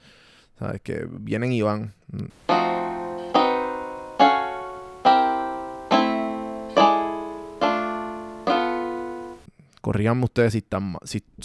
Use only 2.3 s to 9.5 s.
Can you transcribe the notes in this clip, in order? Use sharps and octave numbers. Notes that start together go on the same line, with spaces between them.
F3 A3 C4 D#4 F#4
C4 D#4 F#4 B4
C#4 F#4 A4 C#5 F5
C4 E4 G4 A#4
A3 C4 E4
G#3 C4 E4 A4 D5
A3 D4 F4
B3 D4 F4 A4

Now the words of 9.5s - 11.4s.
Corríganme ustedes si están si,